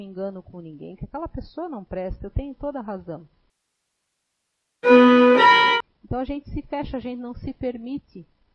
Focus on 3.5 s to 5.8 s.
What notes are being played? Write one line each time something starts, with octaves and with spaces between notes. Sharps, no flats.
B3 B4
A#4 B5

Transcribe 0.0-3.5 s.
engano com ninguém, que aquela pessoa não presta, eu tenho toda a razão.